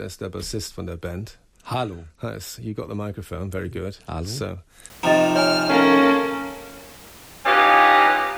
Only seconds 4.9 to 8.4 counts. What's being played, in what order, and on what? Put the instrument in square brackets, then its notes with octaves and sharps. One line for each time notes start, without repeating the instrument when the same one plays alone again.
[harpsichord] C3 D#3 F3 [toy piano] D#5 A#5
[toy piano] C#5 G#5 [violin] F6
[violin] A#3 A4 [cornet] C#4
[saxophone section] A2 E3 C#4 D#4 F4 G4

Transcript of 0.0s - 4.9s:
Er ist der Bassist von der Band. Hallo. Nice. You got the microphone. Very good. Hallo. So,